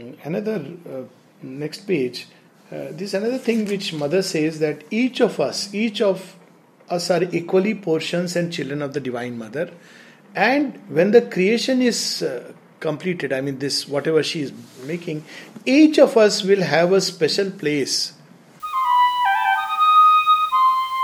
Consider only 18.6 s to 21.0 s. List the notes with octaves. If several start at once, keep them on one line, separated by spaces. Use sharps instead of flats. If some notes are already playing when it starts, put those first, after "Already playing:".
D#6
C6
B5
G5
A5
G5
D#6
D#6
D#6
C6